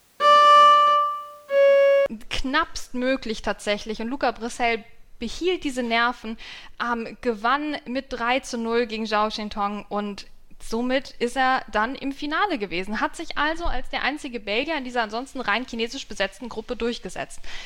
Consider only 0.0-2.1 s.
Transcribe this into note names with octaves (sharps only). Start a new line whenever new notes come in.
D5
C#5